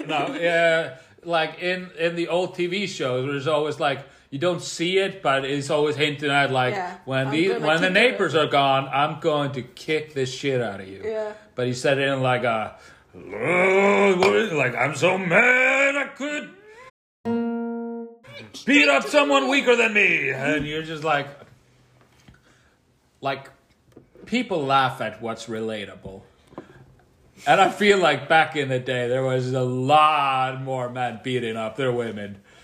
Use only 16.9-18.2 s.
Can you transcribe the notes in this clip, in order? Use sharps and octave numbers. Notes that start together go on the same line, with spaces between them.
A#3